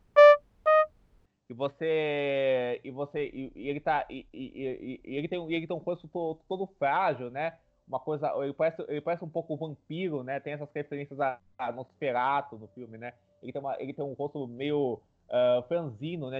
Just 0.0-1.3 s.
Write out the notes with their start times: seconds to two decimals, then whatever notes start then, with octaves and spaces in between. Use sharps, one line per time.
0.17 D5
0.66 D#5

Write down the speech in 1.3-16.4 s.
e você e você e, e ele tá e, e, ele tem ele tem um rosto todo, todo, frágil né? Uma coisa ele parece ele parece um pouco vampiro né? Tem essas referências a, a Nosferatu no filme né? Ele tem uma ele tem um rosto meio uh, franzino né?